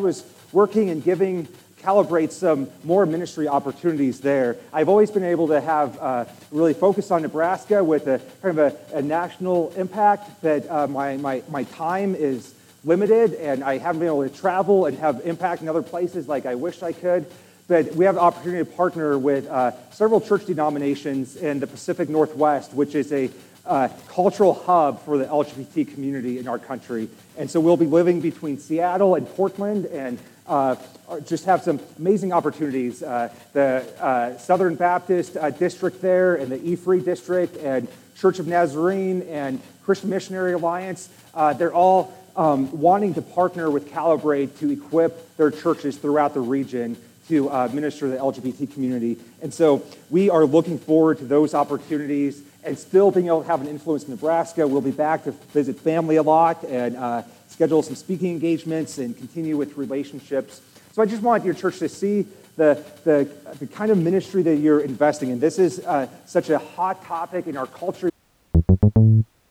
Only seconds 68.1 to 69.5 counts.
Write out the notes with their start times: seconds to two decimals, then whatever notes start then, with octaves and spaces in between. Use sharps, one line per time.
68.55 E2
68.69 F#2
68.83 G#2
68.96 A2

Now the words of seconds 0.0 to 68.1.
was working and giving Calibrate some more ministry opportunities there. I've always been able to have uh, really focus on Nebraska with a kind of a, a national impact, but uh, my, my, my time is limited and I haven't been able to travel and have impact in other places like I wish I could. But we have the opportunity to partner with uh, several church denominations in the Pacific Northwest, which is a uh, cultural hub for the LGBT community in our country. And so we'll be living between Seattle and Portland and uh, just have some amazing opportunities. Uh, the uh, Southern Baptist uh, district there and the E-Free district and Church of Nazarene and Christian Missionary Alliance, they're all um, wanting to partner with Calibrate to equip their churches throughout the region to uh, minister to the LGBT community. And so we are looking forward to those opportunities and still being able to have an influence in Nebraska. We'll be back to visit family a lot and uh, schedule some speaking engagements and continue with relationships. So I just want your church to see the, the, the kind of ministry that you're investing in. This is uh, such a hot topic in our culture.